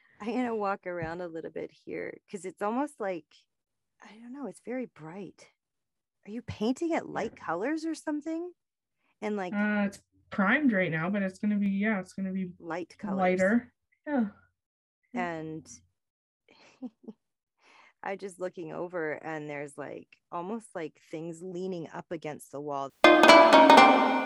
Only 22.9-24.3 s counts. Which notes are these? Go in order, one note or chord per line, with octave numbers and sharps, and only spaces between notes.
D#4 F4
D#4
D4 E4
C#4 D#4
D#4
C4 D4